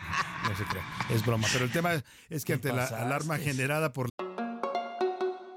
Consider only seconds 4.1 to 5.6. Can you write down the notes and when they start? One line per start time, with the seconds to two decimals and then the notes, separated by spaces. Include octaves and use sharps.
4.19 F#3
4.38 A#3
4.63 C#5
4.75 F5
5.01 F#4
5.21 F#4